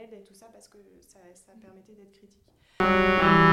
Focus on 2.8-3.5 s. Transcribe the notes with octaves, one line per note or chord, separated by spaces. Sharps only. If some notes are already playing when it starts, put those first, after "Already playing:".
Already playing: F#3 G3 F#4
E3 G3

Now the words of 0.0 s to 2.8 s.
et tout ça, parce que ça, ça permettait d'être critique.